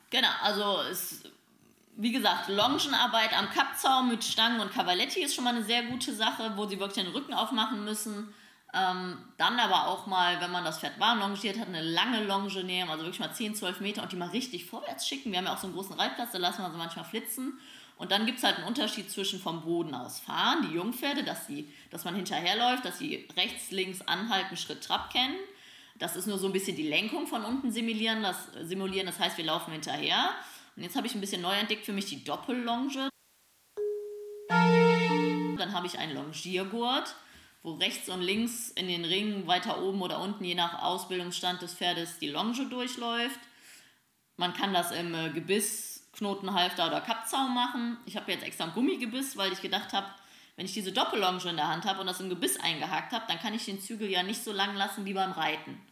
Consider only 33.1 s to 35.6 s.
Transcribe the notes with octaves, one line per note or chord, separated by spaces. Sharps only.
G#4
F3 A4 A#4 A5 F6
D4